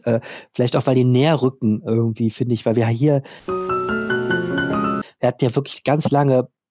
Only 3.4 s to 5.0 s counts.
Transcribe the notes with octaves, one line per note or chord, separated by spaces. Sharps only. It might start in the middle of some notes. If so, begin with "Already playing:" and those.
F#3 D#6
B2 E6
A3 F6
B2 F#6
F3 F#6
C#3
F#6
G#3 D#6
E6